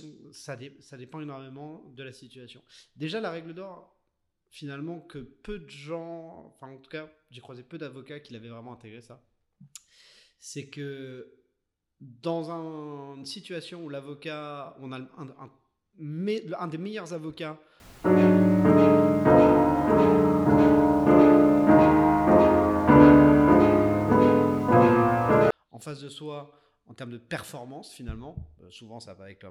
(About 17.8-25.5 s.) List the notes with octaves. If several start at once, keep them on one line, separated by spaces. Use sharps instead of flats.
G#2 F#3 D4
D3 G#3 D#4
D#2 D3 F3 B3 D#4
F#2 D3 G#3 D#4
D#2 D3 G#3 D4
D3 F3 G#3 D4
D#2 D#3 G#3 D#4
F2 F3 G#3 D#4
D2 D3 G#3 B3 D4
G#2 F3 G#3
D3 G#3 B3
A#2 F3 B3
D3 G#3 D4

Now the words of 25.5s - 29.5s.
en face de soi en termes de performance finalement, euh, souvent ça va avec un